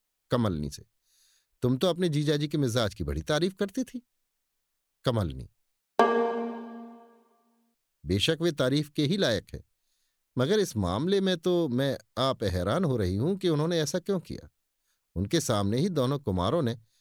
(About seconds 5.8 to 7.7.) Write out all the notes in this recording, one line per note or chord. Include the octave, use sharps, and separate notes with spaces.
A#3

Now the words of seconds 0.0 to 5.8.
कमलनी से, तुम तो अपने जीजाजी के मिजाज की बड़ी तारीफ़ करती थी। कमलनी